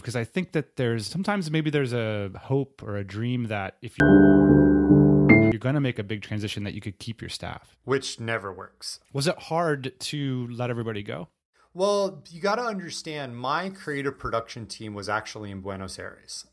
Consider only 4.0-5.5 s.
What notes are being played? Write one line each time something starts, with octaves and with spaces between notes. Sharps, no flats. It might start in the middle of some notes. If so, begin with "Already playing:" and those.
Already playing: D2 F#6 G6
D3 G3
D2
D3 G3
A2 C7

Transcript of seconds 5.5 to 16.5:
you're going to make a big transition that you could keep your staff. Which never works. Was it hard to let everybody go? Well, you got to understand my creative production team was actually in Buenos Aires.